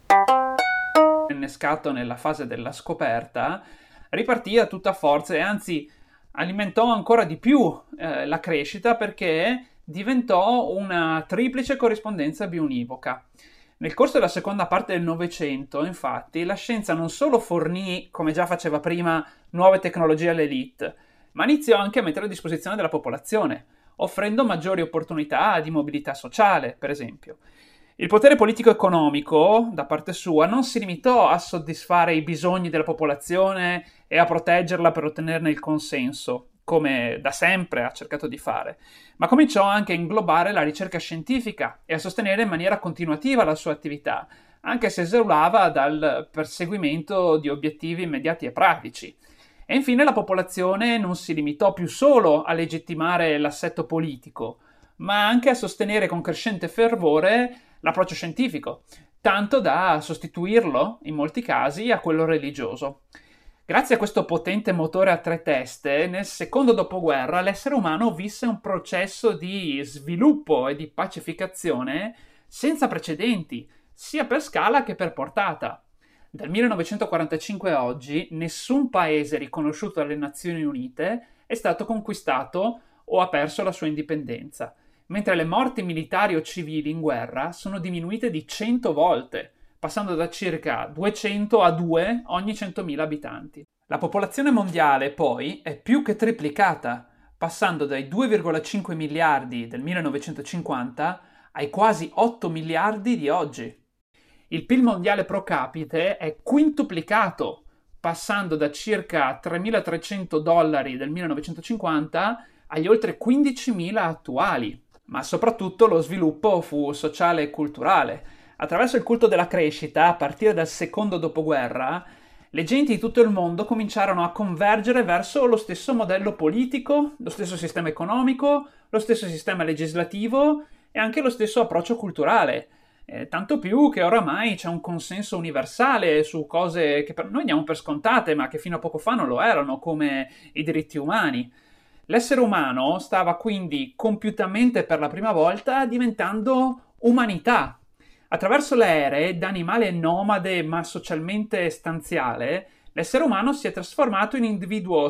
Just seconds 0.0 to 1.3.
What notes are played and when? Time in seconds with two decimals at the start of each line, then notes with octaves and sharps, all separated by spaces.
0.10 G3
0.28 C4
0.59 F#5
0.95 D#4